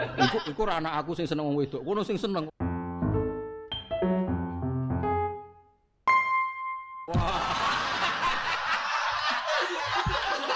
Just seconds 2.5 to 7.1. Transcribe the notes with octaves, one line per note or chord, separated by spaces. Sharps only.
F2
G#1
A4
G7
E5
F#3
F2
C3
F2
G#4
C6 C7